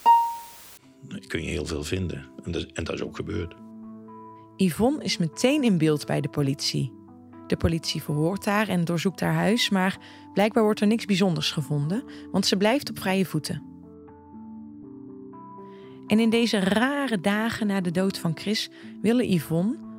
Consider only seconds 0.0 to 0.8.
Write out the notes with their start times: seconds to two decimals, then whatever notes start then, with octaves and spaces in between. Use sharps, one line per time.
0.06 A#5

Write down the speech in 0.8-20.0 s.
kun je heel veel vinden. En dat, en dat is ook gebeurd. Yvonne is meteen in beeld bij de politie. De politie verhoort haar en doorzoekt haar huis, maar blijkbaar wordt er niks bijzonders gevonden, want ze blijft op vrije voeten. En in deze rare dagen na de dood van Chris willen Yvonne,